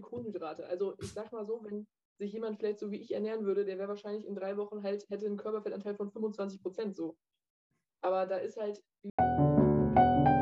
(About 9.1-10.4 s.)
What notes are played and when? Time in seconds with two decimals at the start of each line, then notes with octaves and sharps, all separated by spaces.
9.18 E1 F#5
9.38 D3
9.58 D2
9.77 E1
9.96 E1 F#5
10.16 D3
10.26 G5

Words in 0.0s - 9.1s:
Kohlenhydrate. Also ich sag mal so, wenn sich jemand vielleicht so wie ich ernähren würde, der wäre wahrscheinlich in drei Wochen halt, hätte einen Körperfettanteil von 25 Prozent so. Aber da ist halt, wie